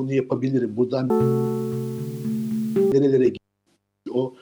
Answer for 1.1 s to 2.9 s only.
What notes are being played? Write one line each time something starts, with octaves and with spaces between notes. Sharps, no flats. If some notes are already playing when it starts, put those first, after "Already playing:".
Already playing: A3 F#4 A4
C3
C3
C3
D3
A3
A3
G3 G4